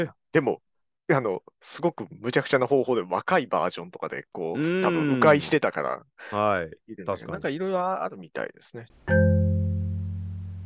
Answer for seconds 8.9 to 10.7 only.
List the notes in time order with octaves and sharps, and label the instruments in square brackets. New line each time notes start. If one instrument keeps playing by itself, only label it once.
[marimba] F#2 E3 G#3 C5 G6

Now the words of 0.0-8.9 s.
えーでも、あの、すごく無茶苦茶な方法で若いバージョンとかで、こう多分、迂回してたからはい。いるんだけど、確かになんかいろいろあるみたいですね。